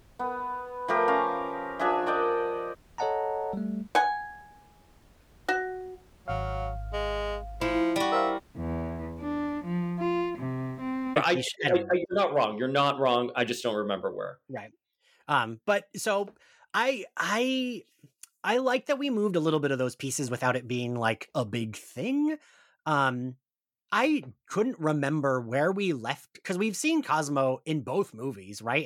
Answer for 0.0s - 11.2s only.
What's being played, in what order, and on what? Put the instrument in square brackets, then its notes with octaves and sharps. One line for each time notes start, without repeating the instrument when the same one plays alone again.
[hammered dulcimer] B3
F3 A3 G4 A#4
C#4 F5 A#5
F3 D4 G#4 E5
A#4 D5 D#5 G5
[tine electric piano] A4 C#5 D#5 F#5 A5 A#5
G3 A3
[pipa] F#5 G#5
F#4
[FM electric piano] G#1 F5 [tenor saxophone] F#3
[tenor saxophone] G#3
[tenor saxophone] F3 [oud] E4
[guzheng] G3 F#4
[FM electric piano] A#4 C5 F5 [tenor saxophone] E5
[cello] E2
D4
F3
F4
C3
C4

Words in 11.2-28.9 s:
I, I, I, you're not wrong. You're not wrong. I just don't remember where. Right. Um. But so I I I like that we moved a little bit of those pieces without it being like a big thing. Um. I couldn't remember where we left because we've seen Cosmo in both movies, right?